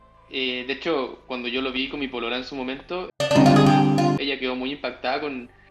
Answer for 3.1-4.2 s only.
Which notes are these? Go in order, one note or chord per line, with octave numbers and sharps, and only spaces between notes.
D4
D4
D3 G3 C4 D#4
F4
G#4
G4
F4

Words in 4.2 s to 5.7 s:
ella quedó muy impactada con,